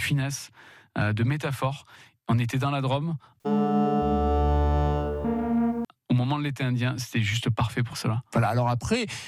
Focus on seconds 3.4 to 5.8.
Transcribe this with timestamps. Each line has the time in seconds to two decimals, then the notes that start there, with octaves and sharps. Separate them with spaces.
3.45 D3 G#3
4.02 D2
5.24 A#3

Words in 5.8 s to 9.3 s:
Au moment de l'été indien, c'était juste parfait pour cela. Voilà. Alors après,